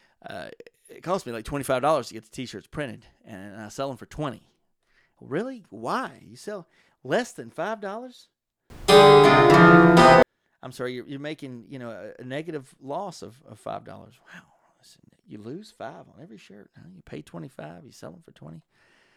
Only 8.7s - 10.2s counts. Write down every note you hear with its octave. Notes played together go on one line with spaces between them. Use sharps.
D3 G3 G4 G#4
C3 G#3 F4
E3 F3
C3 E3 B3